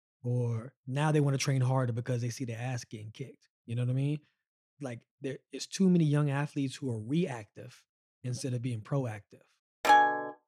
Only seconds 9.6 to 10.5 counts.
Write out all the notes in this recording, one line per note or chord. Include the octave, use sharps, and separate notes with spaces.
B2 D3 G#5